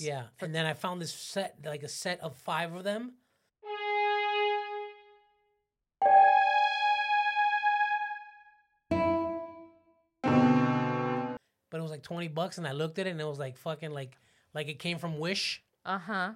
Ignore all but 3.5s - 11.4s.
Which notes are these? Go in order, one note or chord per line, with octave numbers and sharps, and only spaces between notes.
G#4
D5 G5 G#5
E4
B2 D3 C4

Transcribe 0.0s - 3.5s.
Yeah, and then I found this set, like a set of five of them,